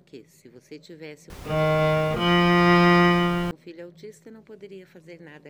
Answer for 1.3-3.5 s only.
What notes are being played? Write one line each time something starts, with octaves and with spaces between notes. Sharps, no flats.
D#3
F3